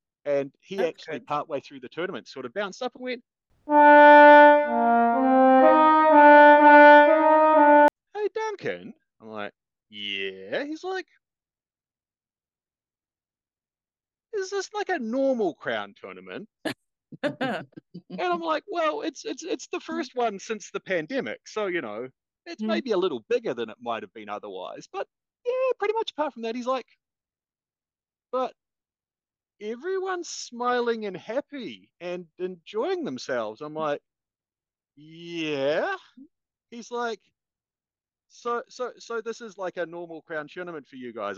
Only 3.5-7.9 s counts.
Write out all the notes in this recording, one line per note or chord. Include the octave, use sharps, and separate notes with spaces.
D4
A#3
C4
D#4
D4
D4
D#4
D4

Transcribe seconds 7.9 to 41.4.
"Hey, Duncan." I'm like, "Yeah." He's like, "Is this like a normal crown tournament?" And I'm like, "Well, it's it's it's the first one since the pandemic, so you know, it's Mm. maybe a little bigger than it might have been otherwise, but yeah, pretty much apart from that, he's like, but everyone's smiling and happy and enjoying themselves. I'm like, yeah. He's like, so so so this is like a normal crown tournament for you guys.